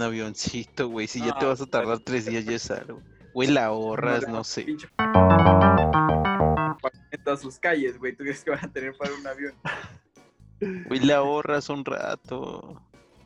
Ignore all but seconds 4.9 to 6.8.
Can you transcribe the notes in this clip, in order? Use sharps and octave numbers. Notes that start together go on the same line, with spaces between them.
A3 F#5
F#2 G5
E3 A5
F#5
F#2 G5
G3 G5
D#2 A5
D#3 G5
D#2 G5
G3 F#5
D#2
D#3 E5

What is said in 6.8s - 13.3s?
paquete a sus calles, güey. ¿Tú crees que van a tener para un avión? Güey, la ahorras un rato.